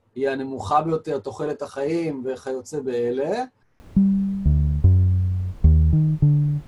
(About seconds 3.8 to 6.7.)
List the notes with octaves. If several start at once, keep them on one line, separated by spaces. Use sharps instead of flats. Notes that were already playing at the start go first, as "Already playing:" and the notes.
G3
D2
F#2
D#2
D#3
D3